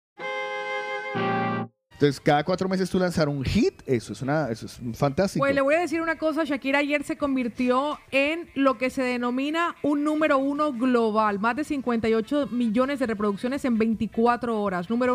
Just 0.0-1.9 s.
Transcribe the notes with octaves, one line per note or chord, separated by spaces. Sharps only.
G#4 C5
A#2 F3 G#3 C#4 G4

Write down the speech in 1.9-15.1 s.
Entonces, cada cuatro meses tú lanzar un hit, eso es una, eso es fantástico. Pues le voy a decir una cosa, Shakira ayer se convirtió en lo que se denomina un número uno global, más de 58 millones de reproducciones en 24 horas, número